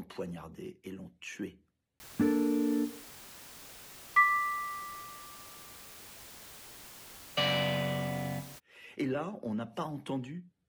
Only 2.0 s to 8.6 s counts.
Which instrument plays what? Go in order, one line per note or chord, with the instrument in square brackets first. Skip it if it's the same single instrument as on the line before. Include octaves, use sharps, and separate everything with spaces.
[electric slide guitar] A#3 D4 A4 A#4
[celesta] D6 B6
[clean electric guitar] F#2 C#3 B3 D5